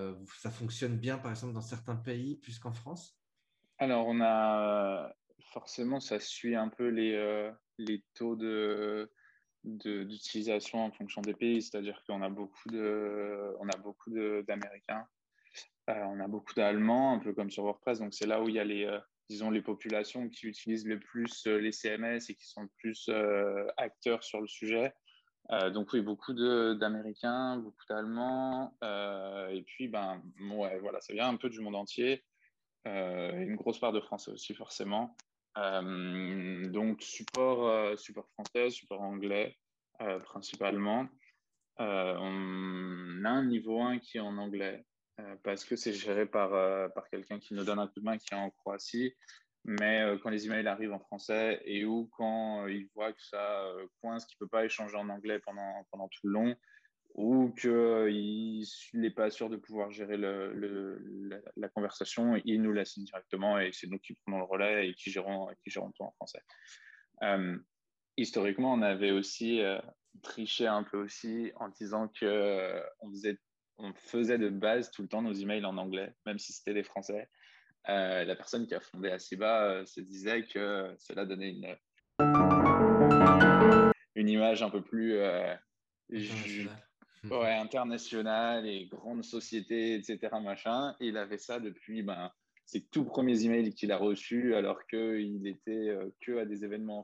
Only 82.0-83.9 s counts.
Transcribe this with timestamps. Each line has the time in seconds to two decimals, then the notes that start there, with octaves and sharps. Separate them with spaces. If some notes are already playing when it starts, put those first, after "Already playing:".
82.19 D3 E6
82.34 D6
82.40 F#2
82.51 D6
82.60 F#1
82.65 C#6
82.80 A3
83.00 D3
83.11 E6
83.20 F#2
83.26 D6
83.40 F#1 F#6
83.60 A3
83.72 E6